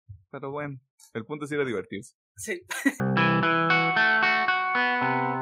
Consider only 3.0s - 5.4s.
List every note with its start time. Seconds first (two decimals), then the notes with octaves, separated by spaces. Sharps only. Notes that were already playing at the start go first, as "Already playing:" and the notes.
Already playing: C2
3.17 E3
3.43 E3
3.70 F#4
3.96 A3
4.22 F#4
4.48 F#4
4.75 B3
5.01 C3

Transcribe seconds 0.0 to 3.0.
Pero bueno, el punto es ir a divertirse. Sí.